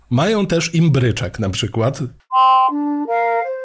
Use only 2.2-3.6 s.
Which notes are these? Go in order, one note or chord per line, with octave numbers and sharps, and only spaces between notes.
G5 C6
D4
A#4 F5
C5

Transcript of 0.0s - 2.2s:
Mają też imbryczek na przykład.